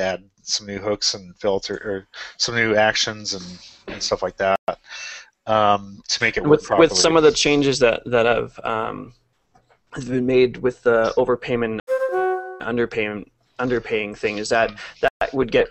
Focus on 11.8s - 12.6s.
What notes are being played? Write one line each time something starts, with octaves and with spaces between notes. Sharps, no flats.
C5
C5
F#4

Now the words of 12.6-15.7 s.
and underpayment underpaying thing is that that would get